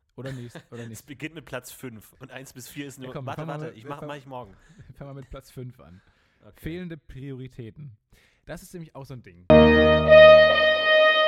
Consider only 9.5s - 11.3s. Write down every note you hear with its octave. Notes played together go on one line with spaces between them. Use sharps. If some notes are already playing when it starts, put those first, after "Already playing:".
Already playing: D#2 D#3 A#3 D#5
D#5
D#5